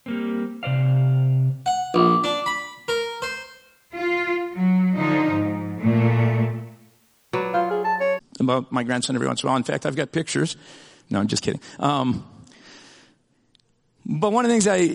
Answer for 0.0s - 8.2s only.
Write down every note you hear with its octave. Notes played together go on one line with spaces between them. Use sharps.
G3 A#3 C4
C3 C5 D5 F5
F#5
A#1
D4
B5
A#4
C5
F4
F#3
D3 F3 D#4
G#2
A#2 A3
F#3 B4 D5
F4 C5
G#4
A5
C#5